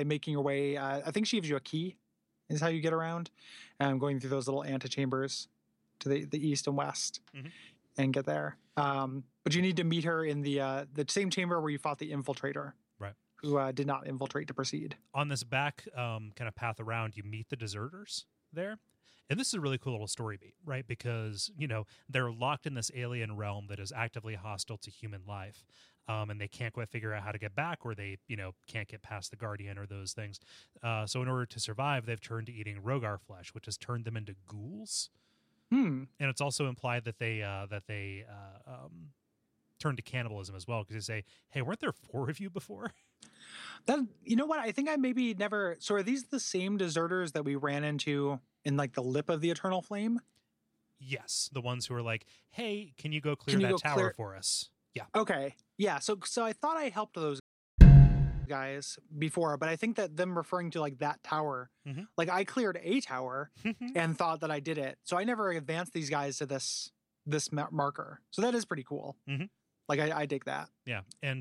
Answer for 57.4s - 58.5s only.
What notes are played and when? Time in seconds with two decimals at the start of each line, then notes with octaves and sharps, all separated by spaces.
57.81 C#3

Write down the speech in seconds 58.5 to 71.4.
guys before, but I think that them referring to like that tower, Mhm. like I cleared a tower and thought that I did it. So I never advanced these guys to this this marker. So that is pretty cool. Mhm. Like I, I dig that. yeah, and